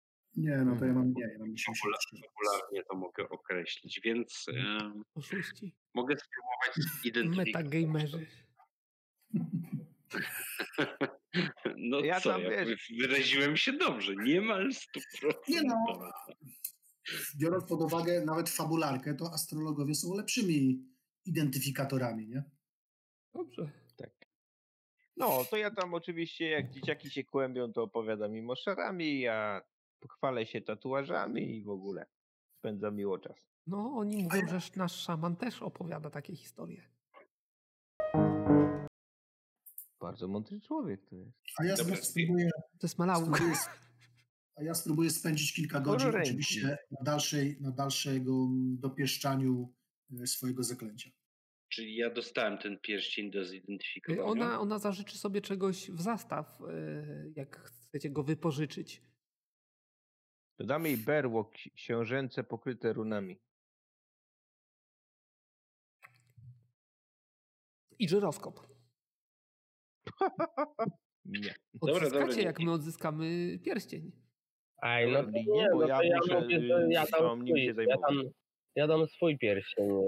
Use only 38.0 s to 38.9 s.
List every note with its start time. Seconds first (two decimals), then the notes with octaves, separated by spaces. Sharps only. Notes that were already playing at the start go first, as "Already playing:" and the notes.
Already playing: D#5
38.14 G#2 D#3
38.46 G2 D3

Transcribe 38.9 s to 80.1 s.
Bardzo mądry człowiek to jest. A ja spróbuję... To jest malałka. A ja spróbuję spędzić kilka godzin oczywiście na, dalszej, na dalszego dopieszczaniu e, swojego zaklęcia. Czyli ja dostałem ten pierścień do zidentyfikowania. Ona, ona zażyczy sobie czegoś w zastaw, e, jak chcecie go wypożyczyć. Dodamy jej berło książęce pokryte runami. I żyroskop. nie. Odzyskacie, dobra, dobra, jak my odzyskamy pierścień. Aj, no to nie, bo no ja, ja, muszę, mówię, że ja, dam swój, ja, dam, ja dam swój pierścień,